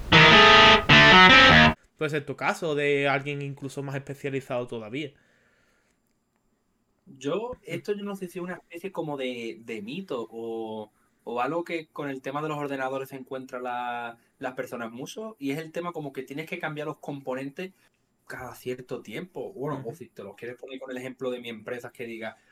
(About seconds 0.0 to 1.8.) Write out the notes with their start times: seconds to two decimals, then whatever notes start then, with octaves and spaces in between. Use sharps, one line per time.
0.13 D#3 E3
0.30 A3 G#4
0.90 D3 A3
1.11 F#3
1.29 C4 C#4
1.49 D#2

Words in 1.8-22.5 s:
puede ser tu caso, de alguien incluso más especializado todavía. Yo, esto yo no sé si es una especie como de, mito o, algo que con el tema de los ordenadores se encuentran las personas mucho y es el tema como que tienes que cambiar los componentes cada cierto tiempo. Bueno, o si te lo quieres poner con el ejemplo de mi empresa, que diga,